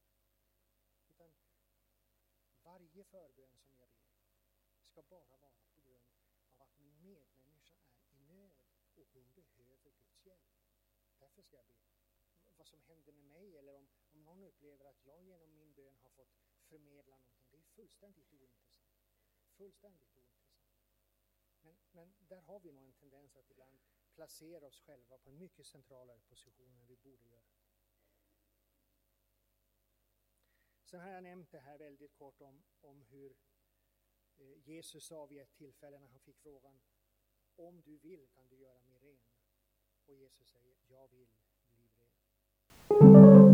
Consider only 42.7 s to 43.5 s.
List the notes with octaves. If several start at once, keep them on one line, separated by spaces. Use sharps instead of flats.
G#4
D3 G3 C4 A4
D5
C#5
C5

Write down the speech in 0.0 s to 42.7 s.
Utan varje förbön som jag ber ska bara vara på grund av att min medmänniska är i nöd och hon behöver Guds hjälp. Därför ska jag be. Vad som händer med mig eller om, om någon upplever att jag genom min bön har fått förmedla någonting, det är fullständigt ointressant fullständigt ointressant. Men, men där har vi nog en tendens att ibland placera oss själva på en mycket centralare position än vi borde göra. Sen har jag nämnt det här väldigt kort om, om hur eh, Jesus sa vid ett tillfälle när han fick frågan om du vill kan du göra mig ren. Och Jesus säger jag vill bli ren.